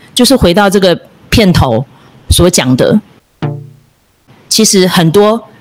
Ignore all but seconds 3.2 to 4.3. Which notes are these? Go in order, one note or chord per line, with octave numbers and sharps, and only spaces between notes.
A#2 D3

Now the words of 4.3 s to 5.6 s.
其实很多